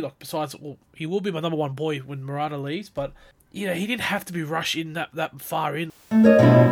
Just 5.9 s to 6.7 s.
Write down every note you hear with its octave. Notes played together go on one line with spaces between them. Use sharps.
A3
A#4 C#5 D#5
B2 F3 G3 D4 E4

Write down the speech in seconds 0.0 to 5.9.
Like besides, well, he will be my number one boy when Marata leaves. But you know, he didn't have to be rushed in that, that far in.